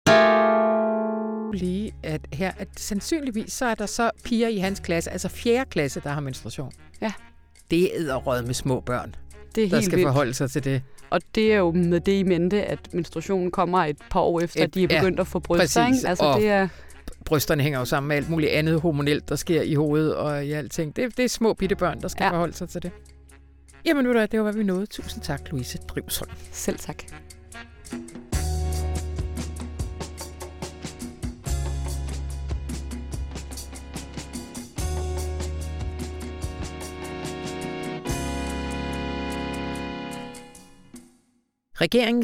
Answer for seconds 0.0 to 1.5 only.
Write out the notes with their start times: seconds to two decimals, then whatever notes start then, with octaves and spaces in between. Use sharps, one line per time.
0.06 A3 F4 G4 G#4 A#4